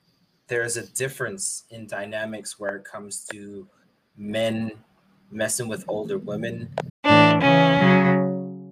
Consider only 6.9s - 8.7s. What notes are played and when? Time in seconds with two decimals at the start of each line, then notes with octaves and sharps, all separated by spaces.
7.05 A2 E3 D4
7.41 C#3 E3 C#4
7.77 C#3 F#3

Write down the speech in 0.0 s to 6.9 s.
there's a difference in dynamics where it comes to men messing with older women,